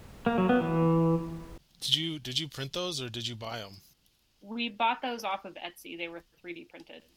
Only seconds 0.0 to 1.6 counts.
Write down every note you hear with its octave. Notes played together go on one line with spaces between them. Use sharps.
A#3
F#3
B3
E3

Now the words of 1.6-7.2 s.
did you did you print those or did you buy them? We bought those off of Etsy. They were 3D printed.